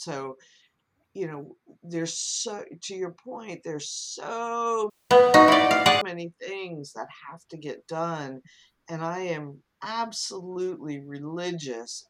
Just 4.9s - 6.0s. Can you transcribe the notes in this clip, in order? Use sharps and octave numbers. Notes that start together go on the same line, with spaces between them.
B3
D#4 F#4
E4 D5
F5
G#4 D5 F#5